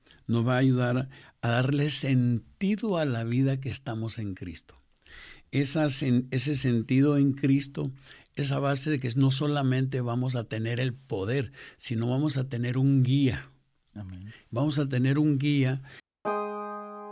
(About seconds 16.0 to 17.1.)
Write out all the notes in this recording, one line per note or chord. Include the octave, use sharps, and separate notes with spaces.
G#3 G5 D#6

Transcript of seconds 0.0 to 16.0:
nos va a ayudar a darle sentido a la vida que estamos en Cristo. ese sentido en Cristo, esa base de que no solamente vamos a tener el poder, sino vamos a tener un guía. Vamos a tener un guía